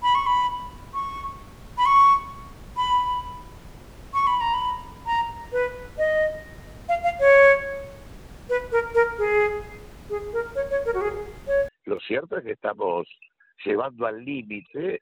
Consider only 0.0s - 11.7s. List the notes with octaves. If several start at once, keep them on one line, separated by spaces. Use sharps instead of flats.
B5
C#6
B5
C#6
B5
C#6
B5
C#6
B5
A#5
B5
A#5
B4
D#5
F5
F5
C#5
B4
A#4
A#4
G#4
G#4
A#4
C#5
C#5
A#4
F#4
G#4
C#5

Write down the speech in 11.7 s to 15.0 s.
lo cierto es que estamos llevando al límite